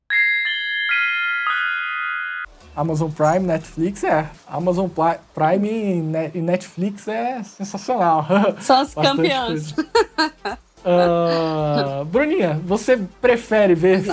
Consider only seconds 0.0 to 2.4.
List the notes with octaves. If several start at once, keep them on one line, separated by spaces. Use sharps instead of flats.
G#6 A#6 C7
A6 F#7 G7
F6 B6 D#7
D#6 F#6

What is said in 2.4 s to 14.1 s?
Amazon Prime, Netflix, é. Amazon Prime e Netflix é sensacional. São as campeãs. Uh, Bruninha, você prefere ver não.